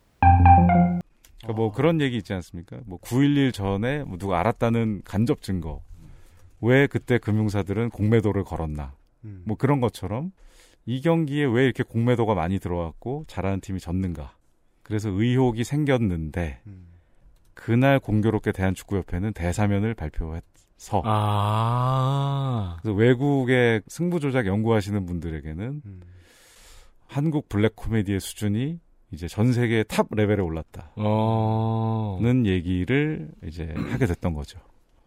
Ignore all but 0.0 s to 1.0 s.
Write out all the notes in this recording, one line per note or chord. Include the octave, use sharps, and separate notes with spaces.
F2 G5
F2
G5
F3
F5
F3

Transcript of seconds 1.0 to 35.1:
그러니까 아. 뭐 그런 얘기 있지 않습니까? 뭐 9.11 전에 뭐 누가 알았다는 간접 증거. 왜 그때 금융사들은 공매도를 걸었나. 음. 뭐 그런 것처럼 이 경기에 왜 이렇게 공매도가 많이 들어왔고 잘하는 팀이 졌는가. 그래서 의혹이 생겼는데 음. 그날 공교롭게 대한축구협회는 대사면을 발표해서 아. 그래서 외국의 승부 조작 연구하시는 분들에게는 음. 한국 블랙 코미디의 수준이 이제 전 세계 top level에 올랐다는 어. 얘기를 이제 하게 됐던 거죠.